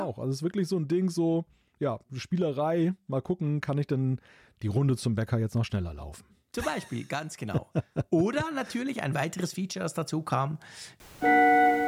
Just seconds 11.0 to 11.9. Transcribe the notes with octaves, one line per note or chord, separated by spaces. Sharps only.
D4 A#4 F#5 B6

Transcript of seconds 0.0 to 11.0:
auch. Also es ist wirklich so ein Ding, so, ja, Spielerei, mal gucken, kann ich denn die Runde zum Bäcker jetzt noch schneller laufen? Zum Beispiel, ganz genau. Oder natürlich ein weiteres Feature, das dazu kam,